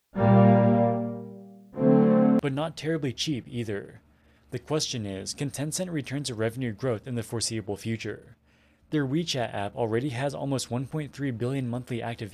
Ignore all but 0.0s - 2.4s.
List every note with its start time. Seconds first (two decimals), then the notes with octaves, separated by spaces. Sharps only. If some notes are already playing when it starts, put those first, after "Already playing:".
0.16 A#2 G3 A#3
1.75 D3 F#3 A3 C4